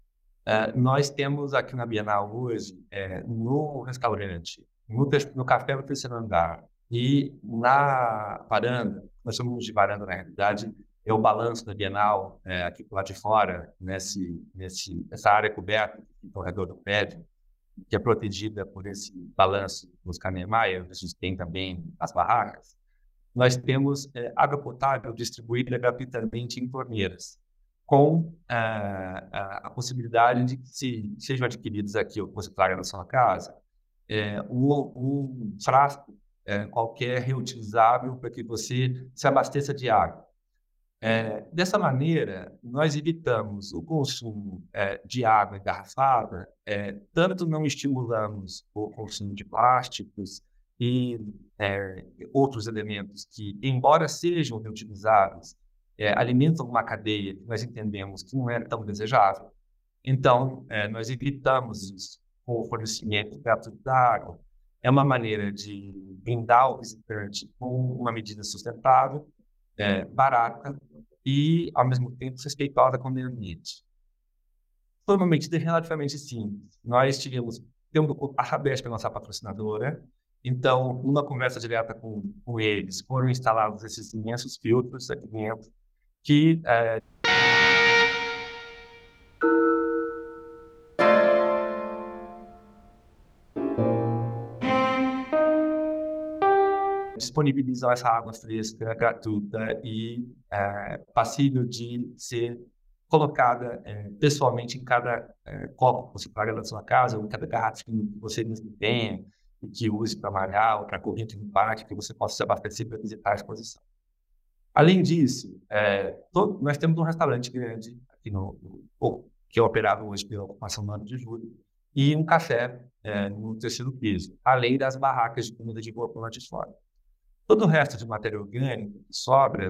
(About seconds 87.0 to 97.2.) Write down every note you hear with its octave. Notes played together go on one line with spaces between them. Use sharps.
A#4 F#5
E4 A#4 E6 F#6
G#3 A3 F4 C5 D5
C#4 D4 E4 F4 G4 A4
A#2 C#4 E4 F#4 C5 D5
C4
D#4
G4